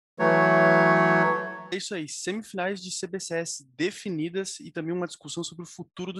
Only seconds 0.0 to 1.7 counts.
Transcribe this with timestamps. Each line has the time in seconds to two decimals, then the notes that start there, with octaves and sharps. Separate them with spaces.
0.19 E3 F#3 A3 C#5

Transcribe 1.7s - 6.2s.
É isso aí, semifinais de CBCS definidas e também uma discussão sobre o futuro do